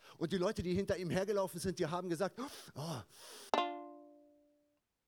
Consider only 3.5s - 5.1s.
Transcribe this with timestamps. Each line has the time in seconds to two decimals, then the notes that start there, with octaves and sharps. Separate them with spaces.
3.54 D4 F4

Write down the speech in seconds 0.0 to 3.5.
Und die Leute, die hinter ihm hergelaufen sind, die haben gesagt, oh,